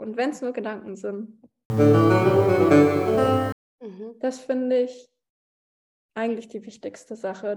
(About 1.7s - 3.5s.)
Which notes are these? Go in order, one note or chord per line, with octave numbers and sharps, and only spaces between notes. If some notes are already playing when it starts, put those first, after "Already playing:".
Already playing: A2
D3
E3
F#3
G2 G3
G3
F#3
E3
D3
F#3
A3
G2 C4